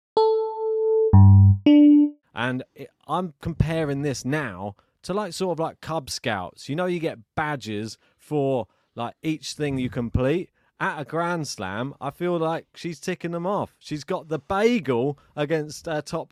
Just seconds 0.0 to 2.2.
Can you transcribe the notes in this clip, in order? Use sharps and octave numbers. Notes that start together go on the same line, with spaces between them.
A4
G2
D4